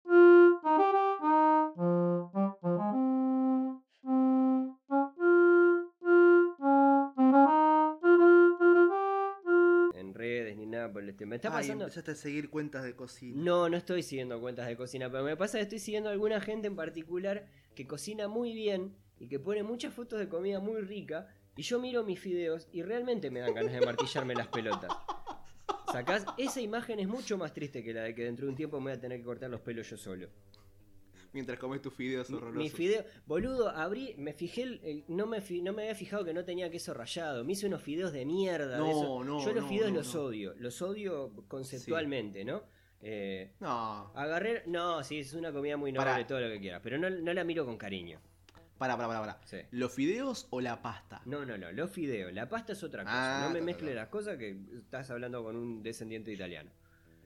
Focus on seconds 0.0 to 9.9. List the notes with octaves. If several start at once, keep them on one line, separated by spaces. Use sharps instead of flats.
F4
D#4
G4
G4
D#4
F3
G3
F3
G#3
C4
C4
C#4
F4
F4
C#4
C4
C#4
D#4
F4
F4
F4
F4
G4
F4